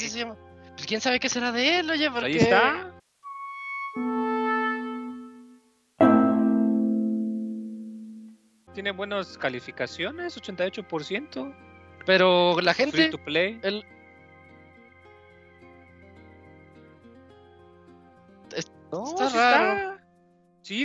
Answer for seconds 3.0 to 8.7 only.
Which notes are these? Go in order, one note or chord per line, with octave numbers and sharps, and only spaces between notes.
C#6
B3 A4 C#6
A3 A#3 C4 E4 E5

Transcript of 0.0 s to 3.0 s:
así se llama. Pues quién sabe qué será de él, oye, porque... Ahí está,